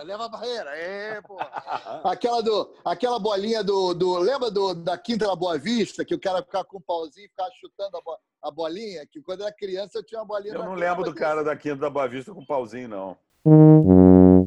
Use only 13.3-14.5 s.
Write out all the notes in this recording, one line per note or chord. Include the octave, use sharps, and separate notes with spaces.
D#3
F#2